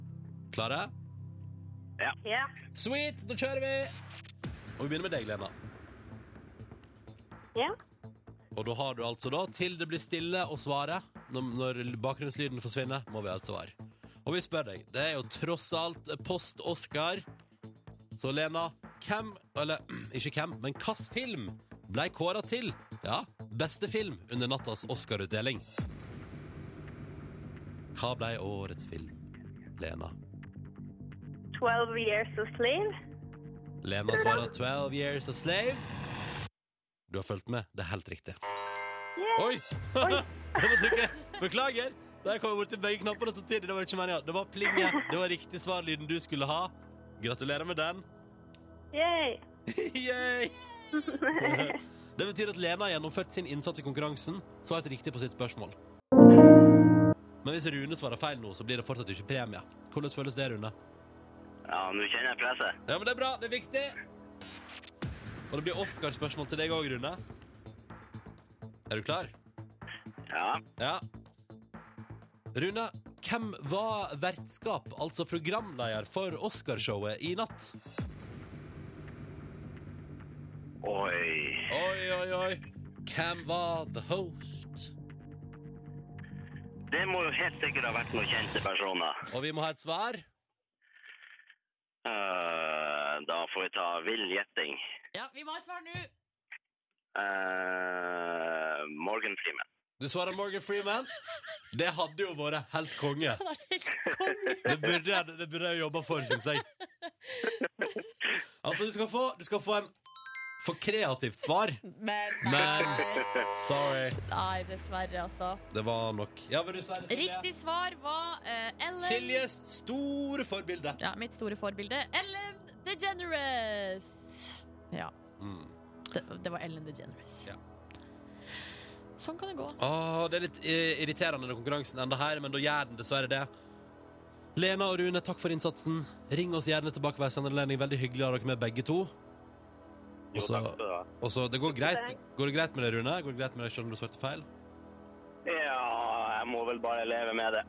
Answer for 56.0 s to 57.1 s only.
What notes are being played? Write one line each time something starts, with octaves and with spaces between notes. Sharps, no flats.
C4
A#2 F3 A#3 D4
D#4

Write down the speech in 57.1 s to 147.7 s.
Men hvis Rune svarer feil nå, så blir det fortsatt ikke premie. Hvordan føles det, Rune? Ja, nå kjenner jeg presset. Ja, men det er bra. Det er viktig. Og det blir Oscar-spørsmål til deg òg, Rune. Er du klar? Ja. Ja. Rune, hvem var vertskap, altså programleder, for Oscarshowet i natt? Oi. Oi, oi, oi. Hvem var the host? Det må jo helt sikkert ha vært noen kjente personer. Og vi må ha et svar. Uh, da får vi ta vill gjetting. Ja, vi må ha et svar nå! Uh, Morgan Freeman. Du svarer Morgan Freeman. Det hadde jo vært helt konge. Han er helt konge. Det burde jeg, det burde jeg jobba for, syns jeg. Altså, du skal få, du skal få en for kreativt svar, Men, men Sorry. nei, dessverre, altså. Det var nok Ja, men det, Silje? Riktig svar var eh, Ellen Siljes store forbilde. Ja, mitt store forbilde. Ellen DeGeneres. Ja. Det, det var Ellen DeGeneres. Mm. Ja. Sånn kan det gå. Åh, det er litt eh, irriterende når konkurransen ender her, men da gjør den dessverre det. Lena og Rune, takk for innsatsen. Ring oss gjerne tilbake hver sendeanledning. Veldig hyggelig å ha dere med begge to. Jo, Og så- takk skal du ha. Og så, det går greit. Går det greit med deg, Rune? Går det greit med deg selv om du svarte feil? Ja, jeg må vel bare leve med det.